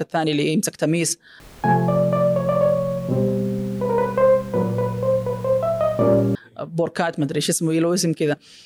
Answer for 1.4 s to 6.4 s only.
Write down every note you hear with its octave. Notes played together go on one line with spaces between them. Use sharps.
C3 F3 A3 G#5
D5
D5
C#5
D5
C#5
B2 G3 C4
B4
A#4
B4
C5
A#2 F#3 A#3 B4
B4
C5
B4
C5
E5
D#5
A#2 G3 A#3 C#4 D5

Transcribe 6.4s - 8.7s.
آه بوركات مدري إيش اسمه له اسم كذا.